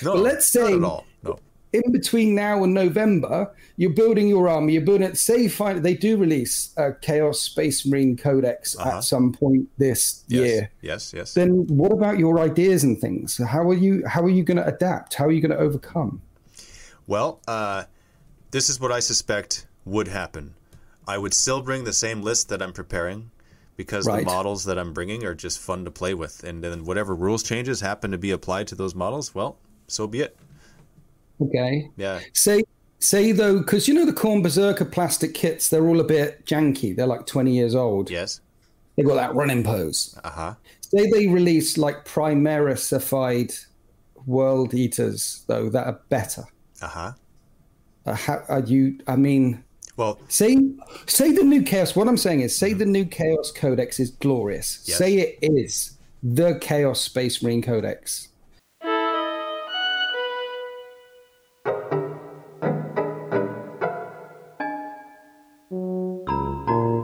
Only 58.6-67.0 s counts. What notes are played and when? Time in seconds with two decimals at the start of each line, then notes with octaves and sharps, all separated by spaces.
58.82 E4 A4
59.16 D#5
59.69 F#5 F#6
60.12 B4
61.66 F#4 G#4 A#4 C5 D#5
61.92 D3 E4 G4 A#5
62.62 D#3 F3 G#3 B3 C4
62.97 D4 G#4 A4 D#5 B5
63.32 E3 G3 G#3 D4 D#4 B4
63.81 F#4 A4 B4 E5 F5
64.60 D4 D#5 G#5
65.72 F#3
66.27 C#2 A#5 B5 E6
66.67 A#2 D#4 F#4 A#5